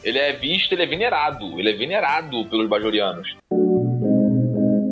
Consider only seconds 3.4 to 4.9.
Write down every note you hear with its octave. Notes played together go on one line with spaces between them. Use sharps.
F#3 A3 D4 F#4
B2
G#3 C4 D#4
B2
G#3 C4 D#4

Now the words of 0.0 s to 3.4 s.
Ele é visto, ele é venerado. Ele é venerado pelos bajorianos.